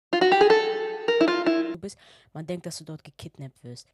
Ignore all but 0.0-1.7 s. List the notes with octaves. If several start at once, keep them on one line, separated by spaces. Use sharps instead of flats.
F4
F#4
G4
G#4
A4
A#4
E4
F4
E4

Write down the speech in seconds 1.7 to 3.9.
du bist, man denkt, dass du dort gekidnappt wirst.